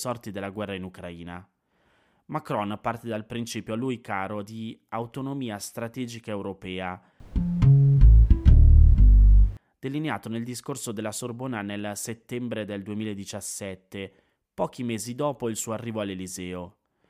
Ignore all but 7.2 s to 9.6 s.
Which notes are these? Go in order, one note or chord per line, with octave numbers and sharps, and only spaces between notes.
F3
C#3
A1
E4
D1 D#2
G1